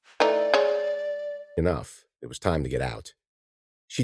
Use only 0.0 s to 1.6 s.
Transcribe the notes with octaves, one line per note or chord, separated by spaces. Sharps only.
E3 A3 D#4 D5
G#3 C#5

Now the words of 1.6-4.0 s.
enough. It was time to get out. She